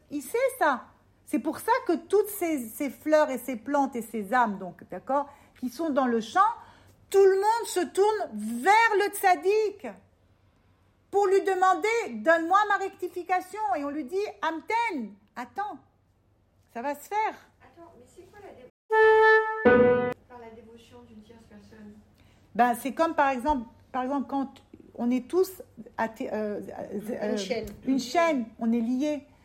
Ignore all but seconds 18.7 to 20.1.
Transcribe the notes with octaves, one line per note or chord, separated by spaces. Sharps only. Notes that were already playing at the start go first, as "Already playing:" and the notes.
A4
B3 B4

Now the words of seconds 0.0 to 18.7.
Il sait ça. C'est pour ça que toutes ces, ces fleurs et ces plantes et ces âmes, donc d'accord, qui sont dans le champ, tout le monde se tourne vers le tzaddik pour lui demander donne-moi ma rectification et on lui dit Amten, attends, ça va se faire. Attends, mais c'est quoi la